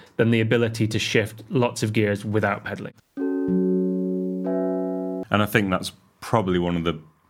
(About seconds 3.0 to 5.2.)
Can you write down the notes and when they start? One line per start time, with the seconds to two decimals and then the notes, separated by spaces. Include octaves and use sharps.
3.17 C#4 F#4 A4
3.48 F#3
4.44 C#4 F#4 B4 E5 G#5